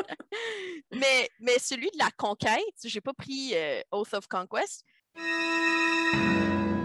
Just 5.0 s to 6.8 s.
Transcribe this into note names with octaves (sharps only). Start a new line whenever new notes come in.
E4 D#6 E6 A#6
G1 C#2 F#2 B2